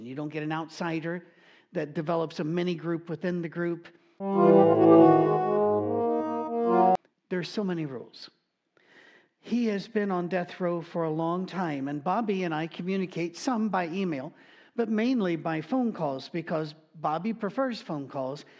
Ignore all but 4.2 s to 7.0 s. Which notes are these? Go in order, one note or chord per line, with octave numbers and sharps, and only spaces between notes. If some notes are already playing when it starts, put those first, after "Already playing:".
Already playing: G3
E3 F4
A2 G4
F4
E3 F#4
G4
D#3 F#4
G#3
G#3
G#2
A#3
D#4
A#3
A#3
F#3 F4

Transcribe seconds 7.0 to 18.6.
There's so many rules. He has been on death row for a long time, and Bobby and I communicate some by email, but mainly by phone calls because Bobby prefers phone calls,